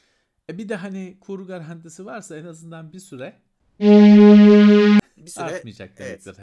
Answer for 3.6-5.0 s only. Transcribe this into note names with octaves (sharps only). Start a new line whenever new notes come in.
G#3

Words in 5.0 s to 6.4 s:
Bir süre artmayacak evet. demektir.